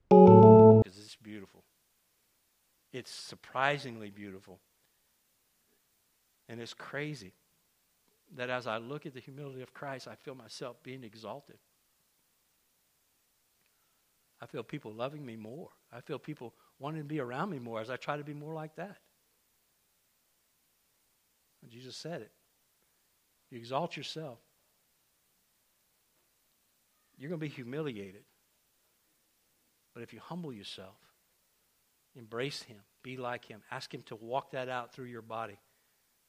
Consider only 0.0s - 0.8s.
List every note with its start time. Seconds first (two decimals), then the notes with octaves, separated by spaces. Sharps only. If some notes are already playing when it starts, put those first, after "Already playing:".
0.11 F#3 G#4
0.27 A2 A4
0.43 A3
0.59 A2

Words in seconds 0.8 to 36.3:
because it's beautiful. It's surprisingly beautiful. And it's crazy that as I look at the humility of Christ, I feel myself being exalted. I feel people loving me more. I feel people wanting to be around me more as I try to be more like that. And Jesus said it. You exalt yourself, you're going to be humiliated. But if you humble yourself, embrace Him, be like Him, ask Him to walk that out through your body.